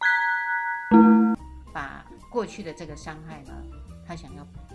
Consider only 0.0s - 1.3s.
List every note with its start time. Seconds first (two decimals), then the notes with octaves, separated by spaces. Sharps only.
0.01 A#5 F#6 G#6 B6
0.91 A3 E4